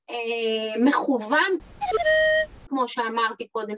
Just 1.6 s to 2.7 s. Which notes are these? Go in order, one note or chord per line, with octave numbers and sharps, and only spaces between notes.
G#5
F#5
A4
F5
D#5